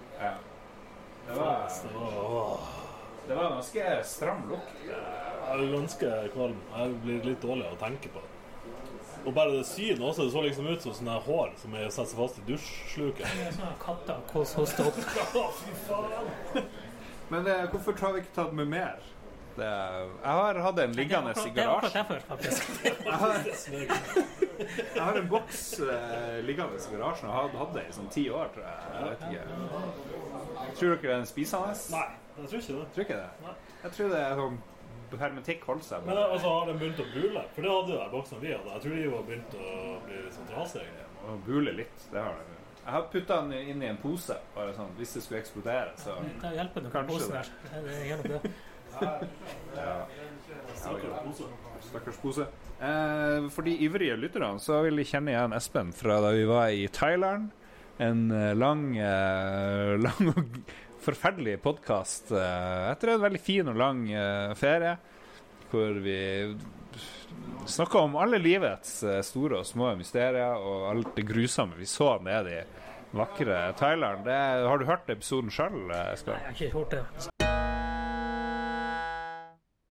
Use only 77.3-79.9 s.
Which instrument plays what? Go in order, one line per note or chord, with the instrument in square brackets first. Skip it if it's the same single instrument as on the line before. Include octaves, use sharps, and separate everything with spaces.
[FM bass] G#1 [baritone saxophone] E3 [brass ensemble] A#3 [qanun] D#5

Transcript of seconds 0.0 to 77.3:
ja. det, var, Det var, det var ganske stram lukt. jeg er ganske kvalm. Jeg blir litt dårlig av å tenke på det. Og bare det synet også, det så liksom ut som sånne hår som er satt seg fast i dusjsluket. Det er sånne katter kos hoster opp. Fy faen! Men det, hvorfor har vi ikke tatt med mer? Det, jeg har hatt en liggende i Det er akkurat derfor, faktisk. Jeg har, jeg har en boks eh, liggende i garasjen og har hatt det i sånn ti år, tror jeg. jeg vet ikke. Tror dere den er spisende? Nei, jeg tror ikke det. Tror ikke det. Jeg tror det er sånn hermetikk holder seg. Men altså, har den begynt å bule? For det hadde jo den boksen vi hadde. Jeg tror de har begynt å bli litt sånn trasige. Bule litt, det har det. Jeg har putta den inn i en pose, bare sånn, hvis det skulle eksplodere. Så Det hjelper nok posen der. Det gjør nok det. Stakkars pose. Stakkars pose. Eh, for de ivrige lytterne så vil de kjenne igjen Espen fra da vi var i Thailand. En eh, lang, eh, lang og forferdelig podkast eh, etter en veldig fin og lang eh, ferie. Hvor vi snakka om alle livets eh, store og små mysterier og alt det grusomme vi så nede i vakre Thailand. Det, har du hørt episoden sjøl, Nei, Jeg har ikke hørt det.